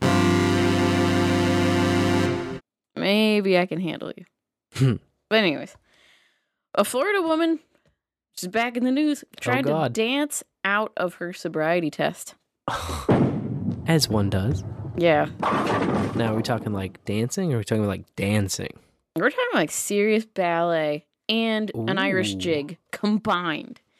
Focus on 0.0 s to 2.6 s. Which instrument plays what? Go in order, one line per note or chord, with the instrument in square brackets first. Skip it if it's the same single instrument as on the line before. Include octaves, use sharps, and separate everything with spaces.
[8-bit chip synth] G2 C3 F3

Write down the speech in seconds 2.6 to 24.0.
maybe I can handle you. Hmm. but anyways, a Florida woman, she's back in the news, tried to Oh, God. dance out of her sobriety test. as one does. Yeah, Now, are we talking like dancing or are we talking like dancing? we're talking like serious ballet and an Irish jig combined